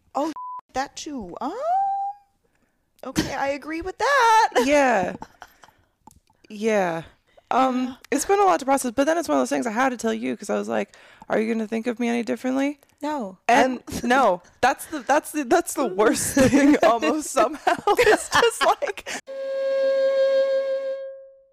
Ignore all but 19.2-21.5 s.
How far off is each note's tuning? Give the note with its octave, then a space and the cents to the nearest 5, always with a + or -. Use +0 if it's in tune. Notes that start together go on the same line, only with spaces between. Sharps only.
C#5 -45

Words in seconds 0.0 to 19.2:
Oh, that too. Um, okay, I agree with that. yeah yeah um it's been a lot to process but then it's one of those things i had to tell you because i was like are you going to think of me any differently No. and no that's the that's the that's the worst thing almost somehow it's just like